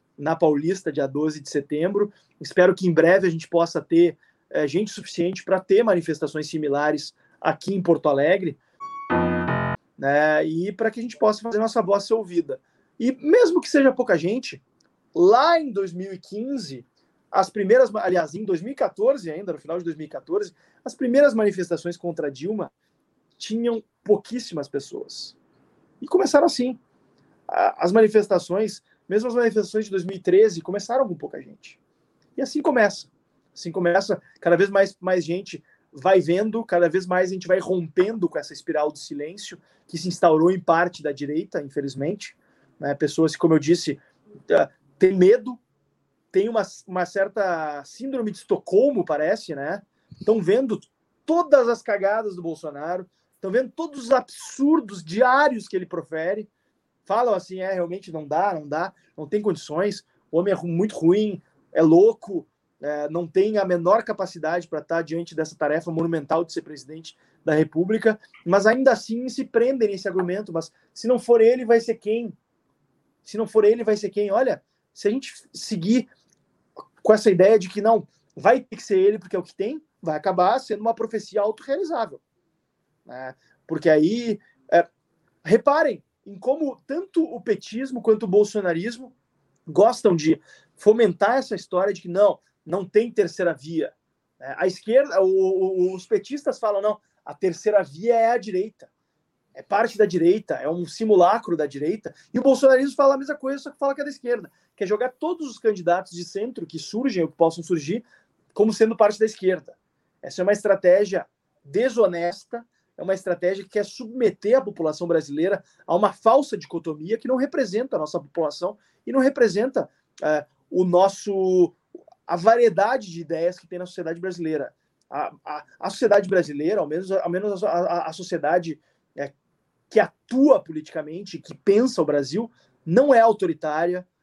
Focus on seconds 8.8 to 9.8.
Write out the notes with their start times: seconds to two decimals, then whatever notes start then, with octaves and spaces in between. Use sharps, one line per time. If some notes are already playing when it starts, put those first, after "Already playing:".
Already playing: C#6
9.10 F2 F3 B3 D#4
9.48 F1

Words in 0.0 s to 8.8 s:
na Paulista, dia 12 de setembro. Espero que em breve a gente possa ter é, gente suficiente para ter manifestações similares aqui em Porto Alegre